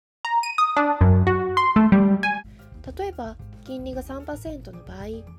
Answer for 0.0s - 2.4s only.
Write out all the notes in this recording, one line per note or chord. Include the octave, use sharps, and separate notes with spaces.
A#5
D#7
D#6
D4
F#2
F#4
C6
A3
G3
G#5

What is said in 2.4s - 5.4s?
例えば金利が3%の場合